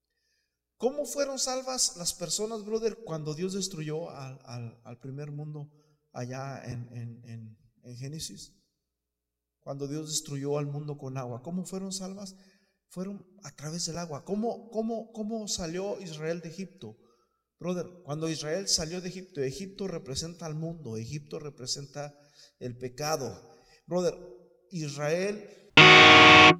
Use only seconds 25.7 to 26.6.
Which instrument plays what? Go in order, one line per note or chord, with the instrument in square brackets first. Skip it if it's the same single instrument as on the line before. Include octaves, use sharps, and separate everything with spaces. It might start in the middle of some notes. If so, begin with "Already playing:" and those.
[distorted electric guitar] D#3 F#4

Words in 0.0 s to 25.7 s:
¿Cómo fueron salvas las personas, brother, cuando Dios destruyó al, primer mundo allá en Génesis? Cuando Dios destruyó al mundo con agua. ¿Cómo fueron salvas? Fueron a través del agua. ¿Cómo, cómo, cómo salió Israel de Egipto? Brother, cuando Israel salió de Egipto, Egipto representa al mundo, Egipto representa el pecado. Brother, Israel,